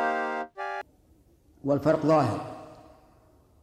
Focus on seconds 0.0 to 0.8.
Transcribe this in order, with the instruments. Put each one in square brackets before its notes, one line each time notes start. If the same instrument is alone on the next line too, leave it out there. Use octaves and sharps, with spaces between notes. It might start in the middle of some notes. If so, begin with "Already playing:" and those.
Already playing: [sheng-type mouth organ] A#3 D#4 G4 C5 F5
G4 D5 F5 G#5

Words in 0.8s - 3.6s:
والفرق ظاهر.